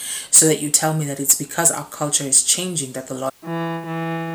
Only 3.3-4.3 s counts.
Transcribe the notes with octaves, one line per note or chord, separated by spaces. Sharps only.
E3
E3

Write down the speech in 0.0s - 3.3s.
So that you tell me that it's because our culture is changing that the law